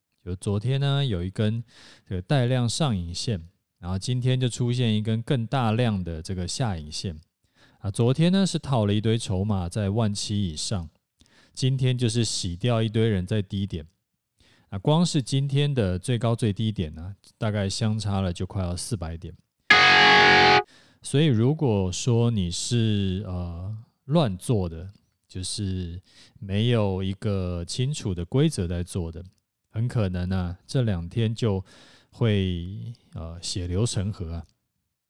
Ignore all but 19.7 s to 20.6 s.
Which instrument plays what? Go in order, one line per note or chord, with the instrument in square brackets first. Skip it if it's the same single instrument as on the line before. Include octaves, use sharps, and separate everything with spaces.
[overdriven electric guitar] F#4 G#4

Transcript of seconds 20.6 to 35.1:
所以如果说你是呃乱做的，就是没有一个清楚的规则在做的，很可能呢这两天就会呃血流成河啊。